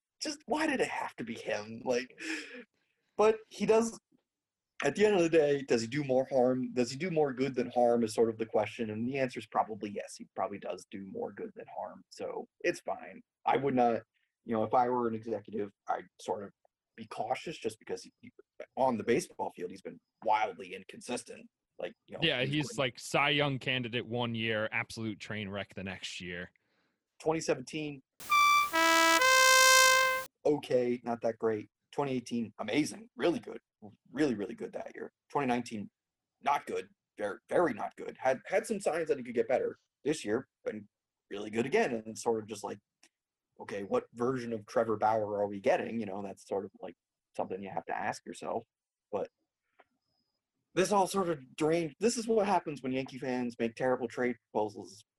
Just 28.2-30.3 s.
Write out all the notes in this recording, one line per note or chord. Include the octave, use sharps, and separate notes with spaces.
D6
E4
C5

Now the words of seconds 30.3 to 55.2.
okay, not that great. 2018, amazing, really good, really, really good that year. 2019, not good, very, very not good. Had had some signs that he could get better. This year, been really good again, and sort of just like, okay, what version of Trevor Bauer are we getting? You know, that's sort of like something you have to ask yourself. But this all sort of drained. This is what happens when Yankee fans make terrible trade proposals.